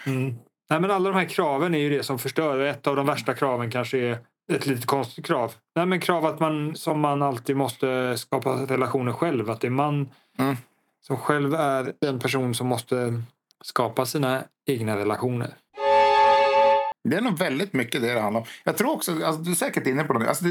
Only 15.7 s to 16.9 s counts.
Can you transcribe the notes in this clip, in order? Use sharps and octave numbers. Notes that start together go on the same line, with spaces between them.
G#4 C#5 A5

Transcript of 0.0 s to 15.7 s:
Mm. Nej, men alla de här kraven är ju det som förstör. Ett av de värsta kraven kanske är ett lite konstigt krav. Nej, men krav att man som man alltid måste skapa relationer själv. Att det är man Mm. som själv är den person som måste skapa sina egna relationer.